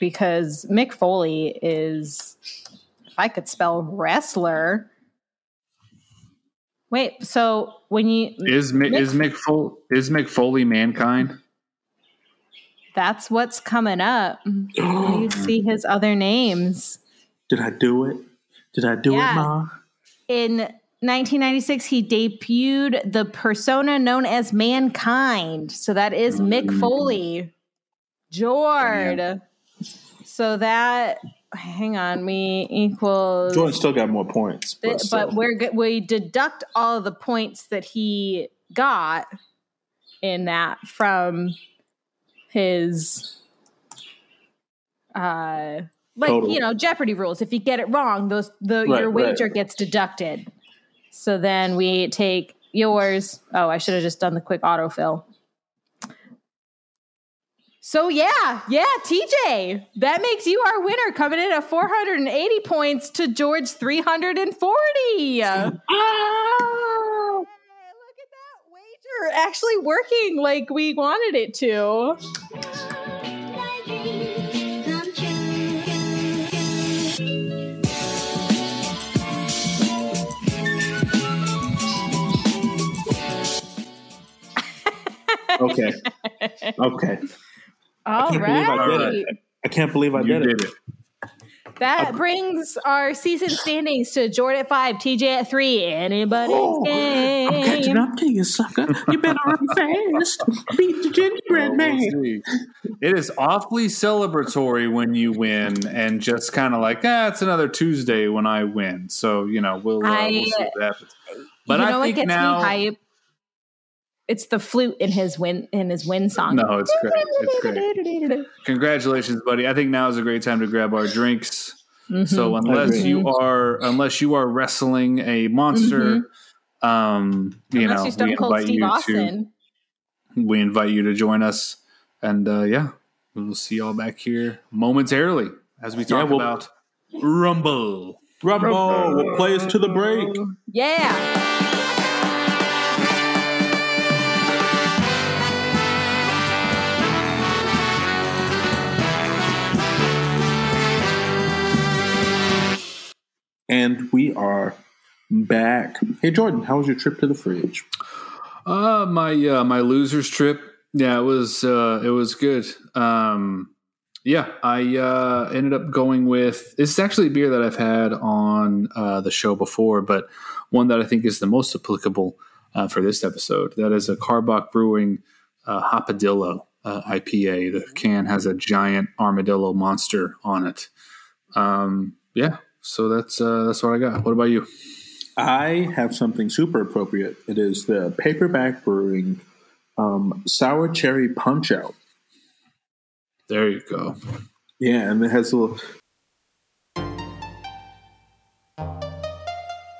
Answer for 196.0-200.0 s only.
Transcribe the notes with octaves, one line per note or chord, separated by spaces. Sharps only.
A1 G2 D3 F3 C6
A#5
A5
G5
F2 D#3
D5
D#5
F5
F5